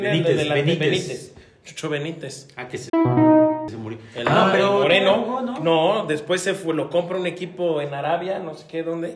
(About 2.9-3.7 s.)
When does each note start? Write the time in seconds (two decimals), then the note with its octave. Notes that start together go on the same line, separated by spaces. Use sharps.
2.93 E4
3.05 B2
3.17 D#4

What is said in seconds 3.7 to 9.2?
se murió. El, ah, el pero. moreno. ¿no? No, después se fue, lo compra un equipo en Arabia, no sé qué, dónde.